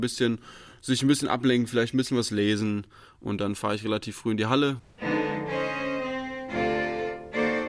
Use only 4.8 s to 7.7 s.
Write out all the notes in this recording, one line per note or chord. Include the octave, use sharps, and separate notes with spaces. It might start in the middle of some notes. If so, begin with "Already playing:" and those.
D3 F3 G#3 B3 D4 D#4
C#4 C5 D#5
C4
D2 C3 F4 A4 D5
D#3 A#3 F#4 A4 C5 D5